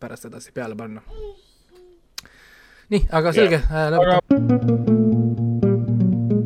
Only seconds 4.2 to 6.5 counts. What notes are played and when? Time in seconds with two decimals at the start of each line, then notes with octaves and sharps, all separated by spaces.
4.31 C#4
4.37 A#2
4.49 B3
4.62 A#2
4.68 A#3
4.87 A#2 A3
5.12 A#2
5.37 A#2
5.63 A#2 G3
5.88 A#2
6.00 F#3
6.12 A#2
6.30 G#3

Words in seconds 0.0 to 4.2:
pärast edasi peale panna nii, aga selge, äh, ära.